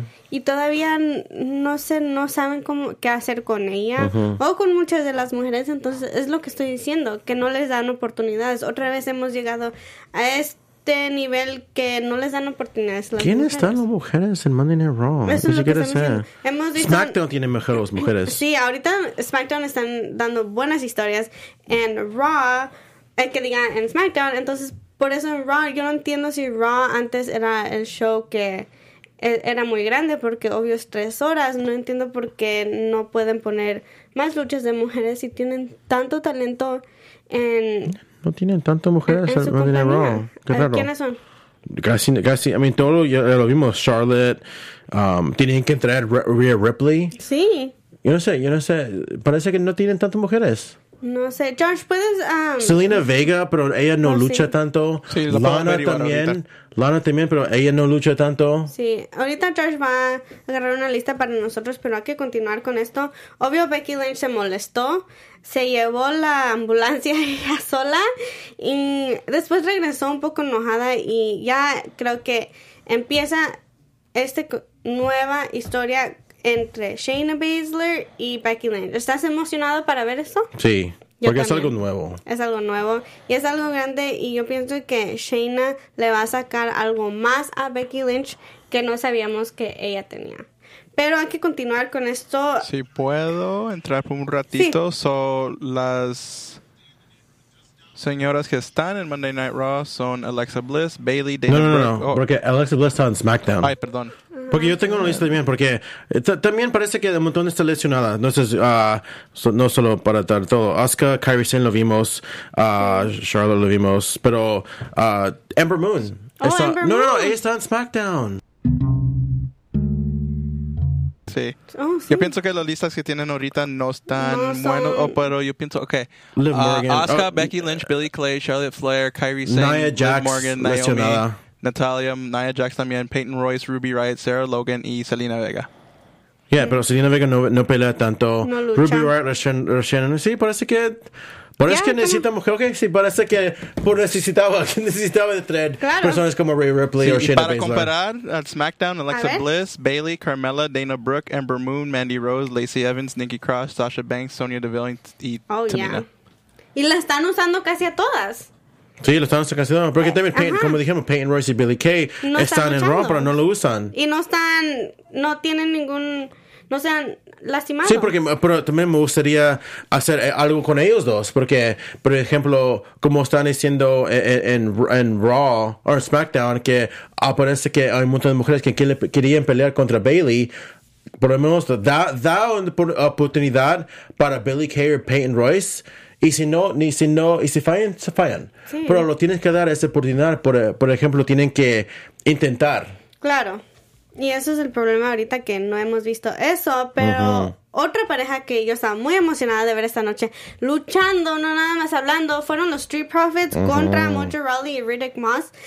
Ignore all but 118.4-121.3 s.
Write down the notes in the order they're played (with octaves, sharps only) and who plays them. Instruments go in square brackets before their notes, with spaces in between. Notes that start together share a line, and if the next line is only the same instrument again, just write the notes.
[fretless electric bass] C2 C3 D#3 B3
D1 B1 C3 C#4
D2 G#3
E2 C#3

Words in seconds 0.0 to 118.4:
y todavía no sé, no saben cómo qué hacer con ella o con muchas de las mujeres, entonces es lo que estoy diciendo, que no les dan oportunidades. Otra vez hemos llegado a este nivel que no les dan oportunidades. a las ¿Quién mujeres. están las mujeres en Monday Night Raw? Eso Ni es lo que. Hemos visto- SmackDown tiene mejores mujeres. Sí, ahorita SmackDown están dando buenas historias en Raw, eh, que digan en SmackDown, entonces por eso en Raw, yo no entiendo si Raw antes era el show que e- era muy grande, porque obvio es tres horas, no entiendo por qué no pueden poner más luchas de mujeres si tienen tanto talento en, No tienen tantas mujeres en en Raw. Qué raro. ¿Quiénes son? Casi, casi, I mean, todo ya lo vimos. Charlotte, um, tienen que traer Rhea Ripley. Sí, Yo no sé, yo no sé. Parece que no tienen tantas mujeres. no sé. Josh, ¿puedes...? um, Selena Vega, pero ella no Oh, lucha sí. tanto. Sí, Lana también. ahorita. Lana también, pero ella no lucha tanto. Sí, ahorita Josh va a agarrar una lista para nosotros, pero hay que continuar con esto. Obvio, Becky Lynch se molestó, se llevó la ambulancia ella sola y después regresó un poco enojada y ya creo que empieza esta nueva historia entre Shayna Baszler y Becky Lynch. ¿Estás emocionado para ver esto? Sí, Yo porque es algo nuevo. Es algo nuevo y es algo grande y yo pienso que Shayna le va a sacar algo más a Becky Lynch que no sabíamos que ella tenía. Pero hay que continuar con esto. Si puedo entrar por un ratito, son las señoras que están en Monday Night Raw son Alexa Bliss, Bailey, Dana No, no, no, oh, porque Alexa Bliss está en SmackDown. Ay, perdón. Porque yo tengo una lista también, porque eh, ta- también parece que de montón está lesionada. No, sé, ah, so- no solo para dar todo. Asuka, Kyrie Sane lo vimos, ah, Charlotte lo vimos, pero ah, Ember Moon. Oh, Está- no, no, no, ella está en SmackDown.